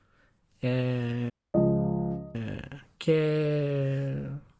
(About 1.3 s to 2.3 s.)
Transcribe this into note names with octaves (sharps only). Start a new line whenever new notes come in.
C#2 C#3 F3 G#3 D#5